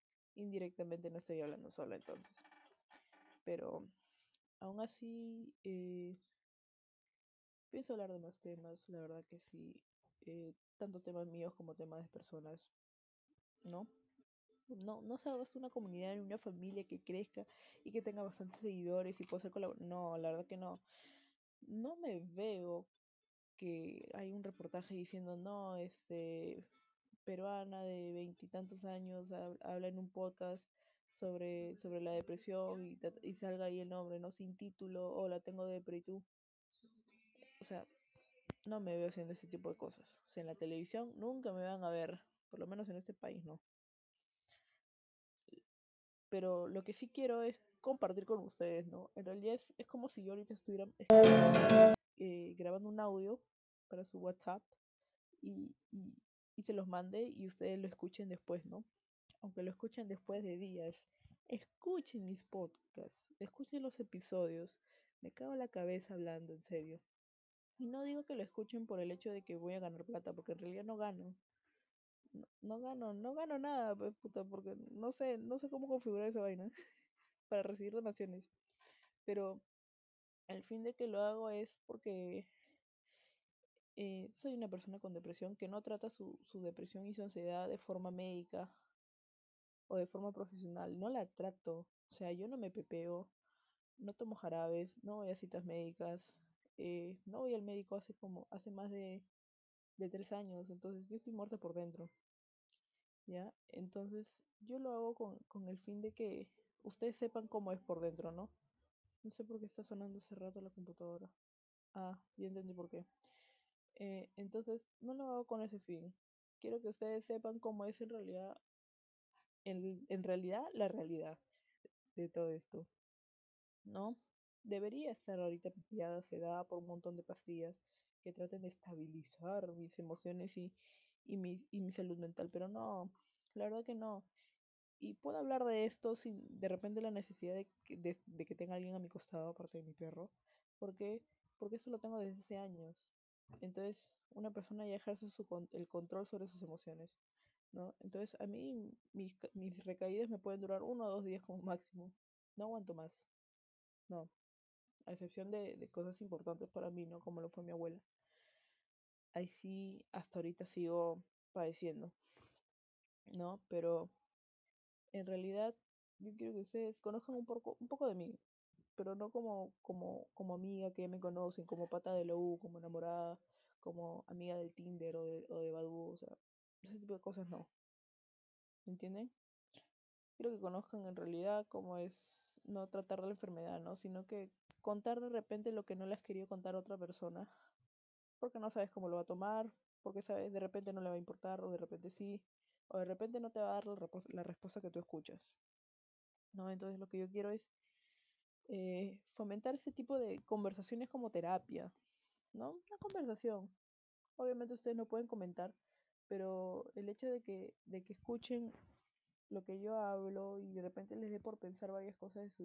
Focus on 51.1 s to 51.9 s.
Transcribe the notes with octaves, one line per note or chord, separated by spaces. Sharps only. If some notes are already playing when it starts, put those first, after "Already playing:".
Already playing: A3
D2 C#3 F3
G#2 E3 G3 A3
A3